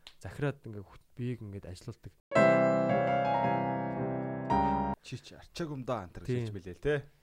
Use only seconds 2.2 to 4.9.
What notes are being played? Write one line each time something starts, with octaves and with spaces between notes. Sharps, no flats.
C#5
C3 E3 G3 C5 E5
C3 E3 G3 C#5 F5
C#5 F5
G#5
A#5
C3 E3 G3 F5 G#5
C3 E3 G3
C#2 C#3 G3 G5 A#5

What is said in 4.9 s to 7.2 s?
Чи ч арчааг юм да антер хэлж билээ тий.